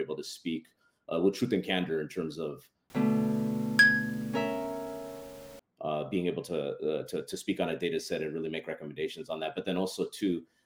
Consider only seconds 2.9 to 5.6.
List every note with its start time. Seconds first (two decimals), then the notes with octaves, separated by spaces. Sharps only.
2.94 B2 D3 A3
3.79 G#6
4.33 C#4 A#4 E5